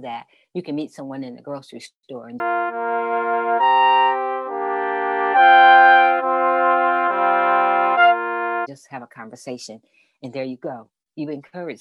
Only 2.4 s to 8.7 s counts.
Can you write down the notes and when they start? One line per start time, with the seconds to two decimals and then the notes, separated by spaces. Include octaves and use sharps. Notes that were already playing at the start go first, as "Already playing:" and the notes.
Already playing: A#3 F4
2.71 A#3 F4
3.59 C4 G4 A#5
4.47 A#3 D4 G4
5.34 C4 F4 G5
6.21 C4 F4
7.09 G3 C4 F4
7.97 A#3 F4 F5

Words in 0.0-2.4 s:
that. You can meet someone in the grocery store and